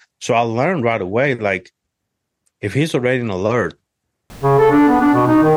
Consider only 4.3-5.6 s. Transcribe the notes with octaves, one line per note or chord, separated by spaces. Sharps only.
C#3
A4
D4
B3
D4
B2
D#4
D#3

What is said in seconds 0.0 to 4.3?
So I learned right away, like if he's already in alert,